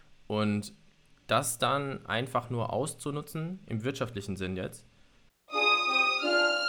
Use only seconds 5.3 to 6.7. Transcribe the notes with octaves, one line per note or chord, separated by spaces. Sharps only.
D4 F4 G#4 D#6
C4 G4 D#6
D4 F4 G#4 F6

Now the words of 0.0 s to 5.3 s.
Und das dann einfach nur auszunutzen, im wirtschaftlichen Sinn jetzt,